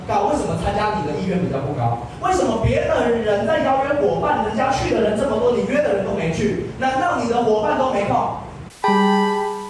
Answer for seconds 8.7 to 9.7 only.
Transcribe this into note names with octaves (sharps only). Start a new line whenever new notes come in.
G3 G#4 G5 A5 B5